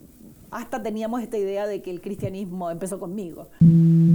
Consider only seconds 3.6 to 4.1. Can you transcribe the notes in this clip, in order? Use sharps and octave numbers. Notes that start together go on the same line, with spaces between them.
E3